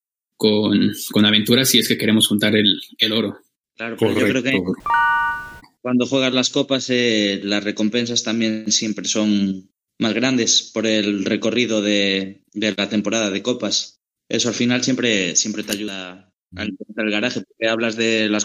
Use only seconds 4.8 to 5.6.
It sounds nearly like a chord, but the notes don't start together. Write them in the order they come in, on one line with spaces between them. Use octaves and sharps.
D6 A#5 F#6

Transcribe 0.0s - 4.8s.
con, con aventuras si es que queremos juntar el, el oro. Claro, pero yo creo que